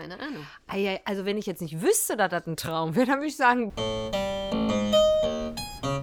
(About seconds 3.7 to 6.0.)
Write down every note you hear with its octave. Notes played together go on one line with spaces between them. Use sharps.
A2
G3
A1
G#2
D#5
D#2
G#5
C#3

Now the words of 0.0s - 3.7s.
keine Ahnung. Also wenn ich jetzt nicht wüsste, dass das ein Traum wäre, dann würde ich sagen,